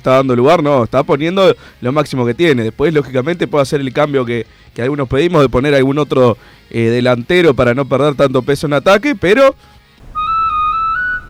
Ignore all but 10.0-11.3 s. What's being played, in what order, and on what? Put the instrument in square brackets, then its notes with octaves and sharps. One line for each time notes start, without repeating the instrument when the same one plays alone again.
[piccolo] D#6
E6
D#6
E6
F#6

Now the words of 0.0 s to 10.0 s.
está dando lugar. No, está poniendo lo máximo que tiene. Después, lógicamente, puede hacer el cambio que, que algunos pedimos de poner algún otro eh, delantero para no perder tanto peso en ataque, pero